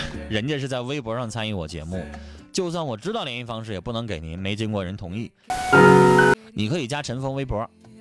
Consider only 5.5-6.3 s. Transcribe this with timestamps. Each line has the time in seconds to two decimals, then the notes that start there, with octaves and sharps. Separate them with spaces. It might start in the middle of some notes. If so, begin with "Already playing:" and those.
Already playing: F#5
5.72 C#3 F#3 B3 F6
6.18 F#6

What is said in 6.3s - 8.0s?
你可以加陈峰微博，